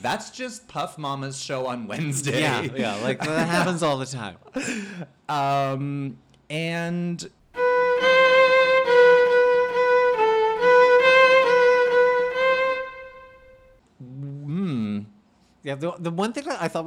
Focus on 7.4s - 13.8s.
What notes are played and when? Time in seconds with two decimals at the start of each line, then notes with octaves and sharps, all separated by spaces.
7.56 B4
7.99 C5
8.86 B4
9.29 B4
9.72 B4
10.16 A4
10.59 B4
11.02 C5
11.46 B4
11.89 B4
12.33 C5